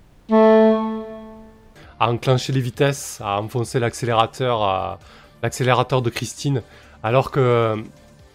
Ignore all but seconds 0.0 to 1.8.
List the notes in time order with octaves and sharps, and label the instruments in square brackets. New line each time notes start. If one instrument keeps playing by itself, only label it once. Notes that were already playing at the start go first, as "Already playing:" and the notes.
[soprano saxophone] A3